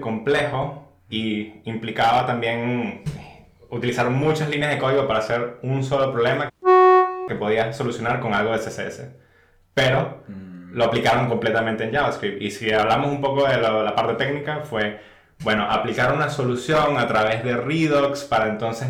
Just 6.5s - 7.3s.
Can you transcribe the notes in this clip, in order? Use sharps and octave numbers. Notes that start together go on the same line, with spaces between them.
F#4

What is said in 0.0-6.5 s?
complejo y implicaba también utilizar muchas líneas de código para hacer un solo problema